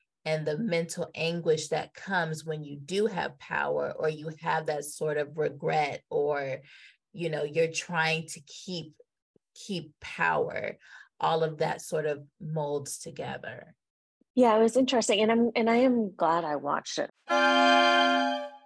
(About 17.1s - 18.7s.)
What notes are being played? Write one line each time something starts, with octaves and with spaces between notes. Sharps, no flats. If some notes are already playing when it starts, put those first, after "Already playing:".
C4 F4 D5 F5 G#5 G6